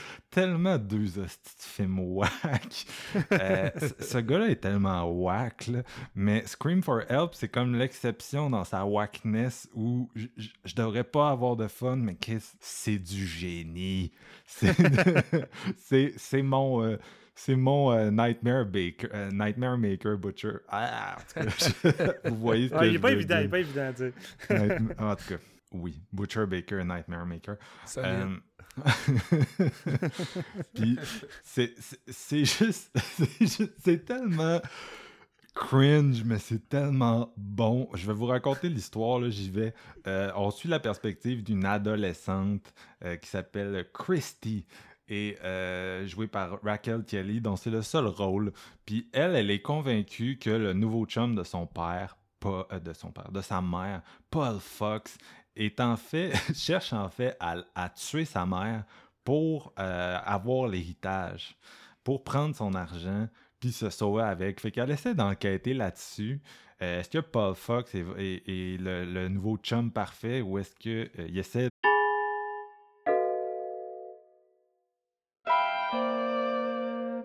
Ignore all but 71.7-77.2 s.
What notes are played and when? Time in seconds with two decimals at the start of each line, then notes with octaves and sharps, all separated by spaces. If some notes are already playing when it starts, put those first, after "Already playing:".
71.83 G#4 G#5 B5 A6 F7 G7
73.06 F#4 A4 B4 D#5 F5
75.47 E5 F5 G5 B5
75.93 A#3 C5 D5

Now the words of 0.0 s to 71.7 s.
tellement deux hosties de films whack. Euh, ce gars-là est tellement whack là. mais Scream for Help c'est comme l'exception dans sa whackness où je devrais pas avoir de fun mais qu'est-ce c'est du génie. C'est c'est c'est mon euh, c'est mon euh, Nightmare Baker euh, Nightmare Maker Butcher ah, en tout cas, je- vous voyez ce que Ah, il je est pas évident, il est pas évident à dire. Nightma- en tout cas oui Butcher Baker Nightmare Maker Solide. euh, Puis c'est juste c'est juste- c'est tellement cringe, mais c'est tellement bon. Je vais vous raconter l'histoire, là, j'y vais. Euh, on suit la perspective d'une adolescente euh, qui s'appelle Christy et euh, jouée par Raquel Kelly, dont c'est le seul rôle. Puis elle, elle est convaincue que le nouveau chum de son père, pas de son père, de sa mère, Paul Fox, est en fait cherche en fait à, à tuer sa mère pour avoir l'héritage, pour prendre son argent, puis se sauver avec. Fait qu'elle essaie d'enquêter là-dessus. Euh, est-ce que Paul Fox est, le, nouveau chum parfait ou est-ce qu'il euh, essaie